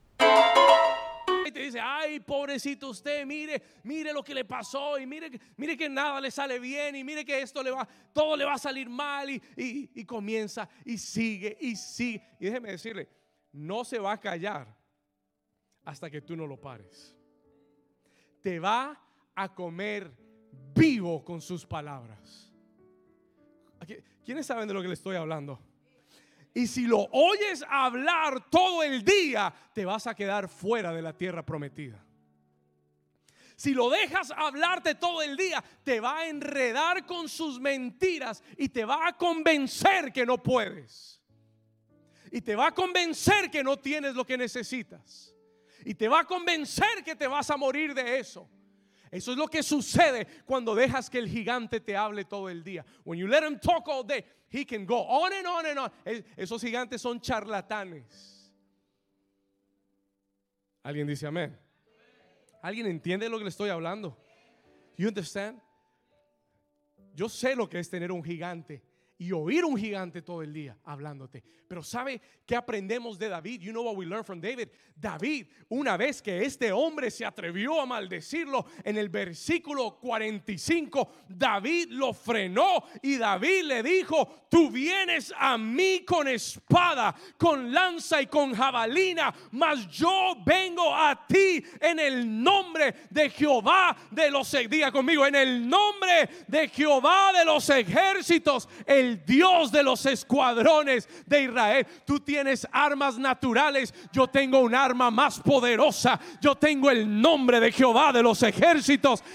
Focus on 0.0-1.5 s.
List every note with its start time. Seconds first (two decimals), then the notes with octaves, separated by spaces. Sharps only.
0.20 C4 D4 E4 A4
0.36 F5 A#5 E6
0.55 F4 C#5 B5
0.67 E5 A#5 E6
0.84 A#5
1.28 F#4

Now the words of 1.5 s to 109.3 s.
y te dice, ay, pobrecito usted, mire, mire lo que le pasó y mire, mire que nada le sale bien y mire que esto le va, todo le va a salir mal y, y comienza y sigue y sigue. Y déjeme decirle, no se va a callar hasta que tú no lo pares te va a comer vivo con sus palabras. ¿Quiénes saben de lo que le estoy hablando? Y si lo oyes hablar todo el día, te vas a quedar fuera de la tierra prometida. Si lo dejas hablarte todo el día, te va a enredar con sus mentiras y te va a convencer que no puedes. Y te va a convencer que no tienes lo que necesitas y te va a convencer que te vas a morir de eso. Eso es lo que sucede cuando dejas que el gigante te hable todo el día. When you let him talk all day, he can go on and on and on. Esos gigantes son charlatanes. ¿Alguien dice amén? ¿Alguien entiende lo que le estoy hablando? You understand? Yo sé lo que es tener un gigante y oír un gigante todo el día hablándote. Pero ¿sabe qué aprendemos de David? You know what we learn from David? David, una vez que este hombre se atrevió a maldecirlo en el versículo 45, David lo frenó y David le dijo, tú vienes a mí con espada, con lanza y con jabalina, mas yo vengo a ti en el nombre de Jehová de los, diga conmigo, en el nombre de Jehová de los ejércitos. Dios de los escuadrones de Israel. Tú tienes armas naturales, yo tengo un arma más poderosa. Yo tengo el nombre de Jehová de los ejércitos